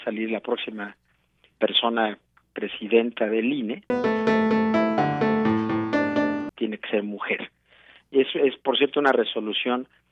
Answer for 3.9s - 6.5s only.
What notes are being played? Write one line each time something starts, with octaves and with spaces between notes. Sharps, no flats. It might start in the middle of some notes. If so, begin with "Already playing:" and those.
Already playing: B3
A3
A3
A3
E4
D3
A3
A2
A2
D4
D4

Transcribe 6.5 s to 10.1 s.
tiene que ser mujer. Y eso es, por cierto, una resolución